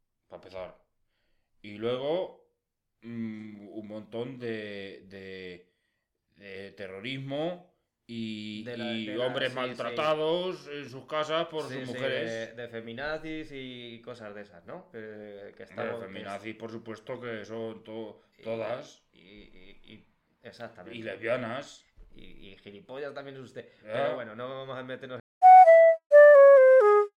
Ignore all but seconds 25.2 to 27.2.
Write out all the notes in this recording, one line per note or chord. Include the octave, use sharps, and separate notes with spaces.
F#5
E5
D5
C#5
C5
G#4